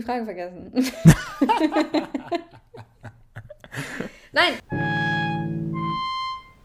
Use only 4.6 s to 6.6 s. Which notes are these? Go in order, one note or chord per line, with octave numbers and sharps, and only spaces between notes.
A1 D3 F#3 G#5
C6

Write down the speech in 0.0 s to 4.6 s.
Frage vergessen. Nein,